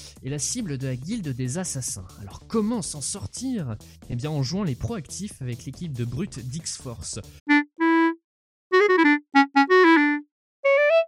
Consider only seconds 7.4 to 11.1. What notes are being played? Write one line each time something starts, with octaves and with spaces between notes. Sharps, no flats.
D4
E4
F#4
G#4
F#4
E4
D4
C#4
C#4
F#4
E4
D4
C#5
D5
E5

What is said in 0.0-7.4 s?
est la cible de la guilde des assassins. Alors comment s'en sortir? Eh bien en jouant les proactifs avec l'équipe de brut d'X-Force.